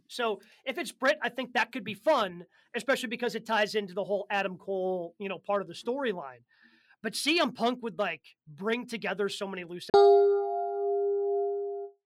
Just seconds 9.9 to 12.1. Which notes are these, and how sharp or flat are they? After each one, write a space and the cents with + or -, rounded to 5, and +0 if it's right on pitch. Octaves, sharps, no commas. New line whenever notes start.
G4 +45 F5 +0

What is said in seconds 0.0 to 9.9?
So if it's Britt, I think that could be fun, especially because it ties into the whole Adam Cole, you know, part of the storyline. But CM Punk would like bring together so many loose